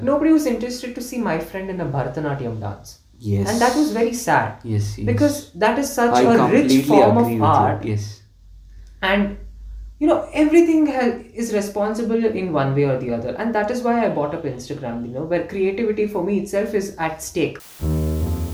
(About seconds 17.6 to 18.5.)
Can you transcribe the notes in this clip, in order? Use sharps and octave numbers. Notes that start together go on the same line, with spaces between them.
D#2
F2